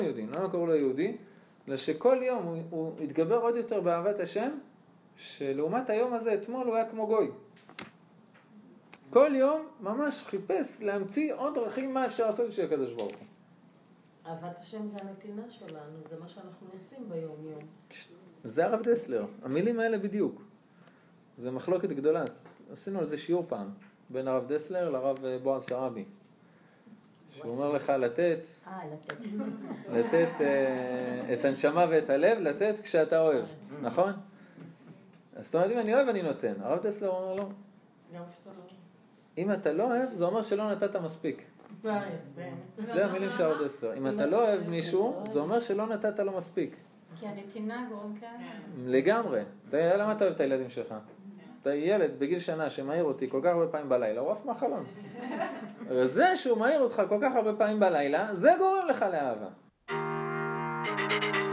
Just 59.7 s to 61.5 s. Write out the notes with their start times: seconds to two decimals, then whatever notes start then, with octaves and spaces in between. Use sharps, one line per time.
59.88 D#3 A#3 F4 G4
60.85 D3 G#3 D#4 G#4
60.97 G4
61.10 G#4
61.21 G#4
61.33 G4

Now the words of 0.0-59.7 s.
יודעים, למה קראו לו יהודי? בגלל שכל יום הוא, הוא התגבר עוד יותר באהבת השם, שלעומת היום הזה, אתמול הוא היה כמו גוי. כל יום ממש חיפש להמציא עוד דרכים מה אפשר לעשות בשביל הקדוש ברוך הוא. אהבת השם זה הנתינה שלנו, זה מה שאנחנו עושים ביום-יום. זה הרב דסלר, המילים האלה בדיוק. זה מחלוקת גדולה. עשינו על זה שיעור פעם, בין הרב דסלר לרב אה, בועז שרעבי. שהוא אומר לך לתת, אה, לתת. אה, את הנשמה ואת הלב, לתת כשאתה אוהב, נכון? אז זאת אומרת, אם אני אוהב, אני נותן. הרב דסלר אומר לא. לא... אם אתה לא אוהב, זה אומר שלא נתת מספיק. אה, זה המילים של הרב דסלר. אם אתה לא אוהב מישהו, זה אומר שלא נתת לו מספיק. כי הנתינה גורמת לה... לגמרי. למה אתה אוהב את הילדים שלך? אתה ילד בגיל שנה שמעיר אותי כל כך הרבה פעמים בלילה, הוא עף מהחלון. זה שהוא מעיר אותך כל כך הרבה פעמים בלילה, זה גורם לך לאהבה.